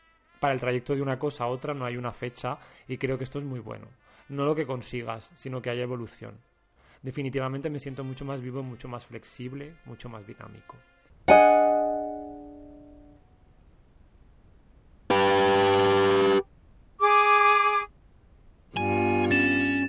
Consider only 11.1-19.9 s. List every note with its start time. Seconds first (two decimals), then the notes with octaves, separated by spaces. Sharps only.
11.28 D4 G#4 D#5 F#5 G#5
15.11 G4 B4
17.01 G#4 D6
18.77 G2 B3 F4 G#5
19.31 C#4 A6 E7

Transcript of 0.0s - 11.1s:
para el trayecto de una cosa a otra no hay una fecha y creo que esto es muy bueno. No lo que consigas, sino que haya evolución. Definitivamente me siento mucho más vivo, mucho más flexible, mucho más dinámico.